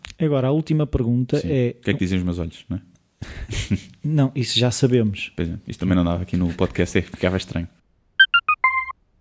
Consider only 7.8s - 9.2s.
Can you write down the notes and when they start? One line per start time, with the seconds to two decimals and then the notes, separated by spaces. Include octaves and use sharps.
8.20 G6
8.34 F6
8.49 D#6
8.64 C6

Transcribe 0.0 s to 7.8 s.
Agora, a última pergunta Sim. é. O que é que dizem os meus olhos, não é? Não, isso já sabemos. Pois é, isto também não dava aqui no podcast, é que ficava estranho.